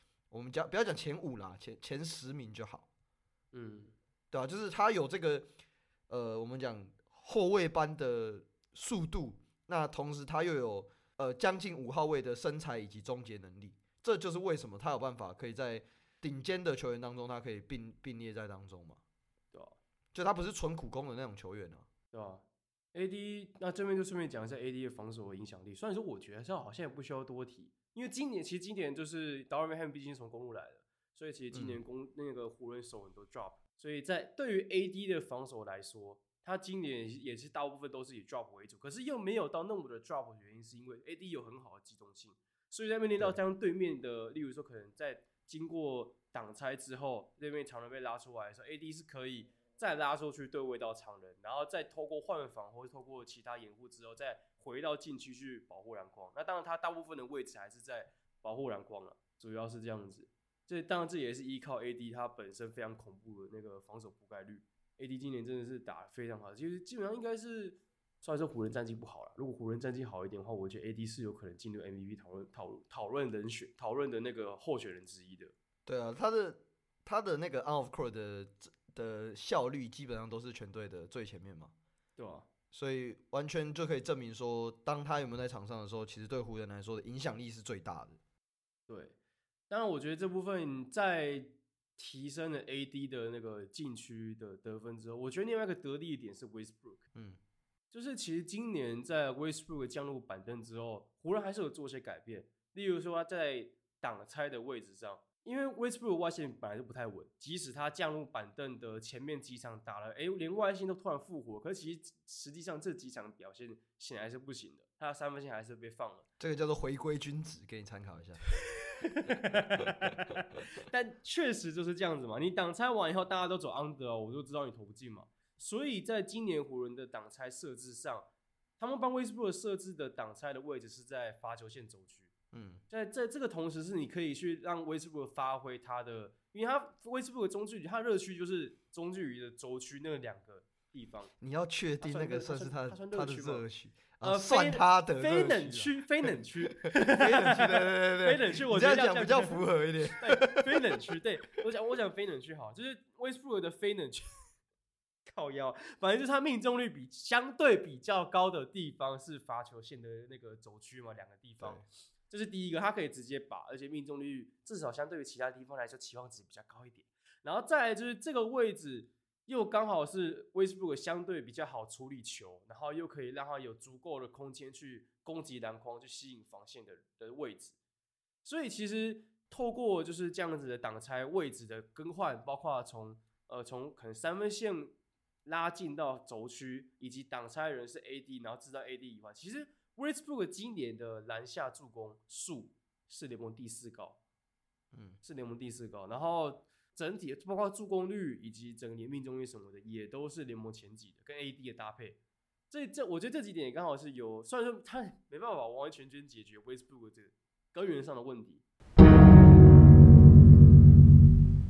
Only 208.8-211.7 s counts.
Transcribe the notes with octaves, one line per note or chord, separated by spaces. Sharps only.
F#1 D2 D#3 F#3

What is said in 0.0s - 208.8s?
我们讲不要讲前五啦，前前十名就好。嗯，对啊，就是他有这个呃，我们讲后卫般的速度，那同时他又有呃将近五号位的身材以及终结能力。这就是为什么他有办法可以在顶尖的球员当中，他可以并并列在当中嘛？对啊，就他不是纯苦攻的那种球员啊，对吧？AD，那这边就顺便讲一下 AD 的防守和影响力。虽然说我觉得这好像也不需要多提，因为今年其实今年就是 Darvin Ham 毕竟从公路来的，所以其实今年公、嗯、那个湖人守很多 drop，所以在对于 AD 的防守来说，他今年也是大部分都是以 drop 为主，可是又没有到那么的 drop 的原因，是因为 AD 有很好的机动性。所以在面临到将对面的，例如说可能在经过挡拆之后，对面长人被拉出来的时候，AD 是可以再拉出去对位到常人，然后再透过换防或者透过其他掩护之后，再回到禁区去保护篮筐。那当然，他大部分的位置还是在保护篮筐了，主要是这样子。这当然这也是依靠 AD 他本身非常恐怖的那个防守覆盖率。AD 今年真的是打得非常好，其实基本上应该是。虽然说湖人战绩不好了，如果湖人战绩好一点的话，我觉得 AD 是有可能进入 MVP 讨论讨讨论人选讨论的那个候选人之一的。对啊，他的 他的那个 on off court 的 的效率基本上都是全队的最前面嘛，对啊，所以完全就可以证明说，当他有没有在场上的时候，其实对湖人来说的影响力是最大的。对，当然我觉得这部分在 提升了 AD 的那个禁区的得分之后，我觉得另外一个得力的点是 Westbrook，嗯。就是其实今年在 Westbrook 降入板凳之后，湖人还是有做些改变。例如说他在 挡拆的位置上，因为 Westbrook 外线本来就不太稳，即使他降入板凳的前面几场打了，哎，连外线都突然复活，可是其实实际上这几场表现显然是不行的，他的三分线还是被放了。这个叫做回归均值，给你参考一下。但确实就是这样子嘛，你挡拆完以后，大家都走 under，我就知道你投不进嘛。所以在今年湖人的挡拆设置上，他们帮 Westbrook 设置的挡拆的位置是在罚球线轴区。嗯，在在这个同时是你可以去让威斯布鲁克发挥他的，因为他威斯布鲁克中距离，他热区就是中距离的轴区那两个地方。你要确定那个算是他的他的热区，呃，算他的非冷区，非冷区， 非冷区，对对对，非冷区，我这样讲比较符合一点。对，非冷区，对我讲我讲非冷区好，就是威斯布鲁克的非冷区。靠腰，反正就是他命中率比相对比较高的地方是罚球线的那个轴区嘛，两个地方，这是第一个，他可以直接把，而且命中率至少相对于其他地方来说期望值比较高一点。然后再来就是这个位置 又刚好是 Westbrook 相对比较好处理球，然后又可以让他有足够的空间去攻击篮筐，去吸引防线的的位置。所以其实透过就是这样子的挡拆位置的更换，包括从呃从可能三分线。拉近到轴区，以及挡拆人是 AD，然后制造 AD 以外，其实 Westbrook 今年的篮下助攻数 是联盟第四高，嗯，是联盟第四高。然后整体包括助攻率以及整年命中率什么的，也都是联盟前几的，跟 AD 的搭配。这这，我觉得这几点也刚好是有，虽然说他没办法完完全全解决 Westbrook 这个 根源上的问题，